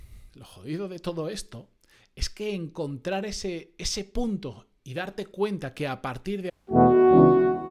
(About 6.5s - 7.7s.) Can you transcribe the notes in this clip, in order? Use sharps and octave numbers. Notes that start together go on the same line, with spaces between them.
E2 B2 A3 F#4
C#2 C#3 E3 B3 D4